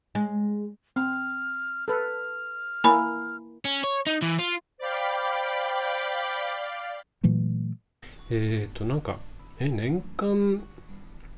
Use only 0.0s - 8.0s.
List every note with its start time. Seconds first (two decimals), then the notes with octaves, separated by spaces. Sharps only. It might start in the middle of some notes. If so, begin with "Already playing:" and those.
0.15 G#3
0.96 C4 F6
1.88 A4 B4 F6
2.84 A#3 E4 G#5 B5
3.65 C#4
3.84 C#5
4.07 D#4
4.22 E3
4.39 F4
4.79 C5 D5 F5 G5 B5 D6
7.23 A#2 E3 F#3 A3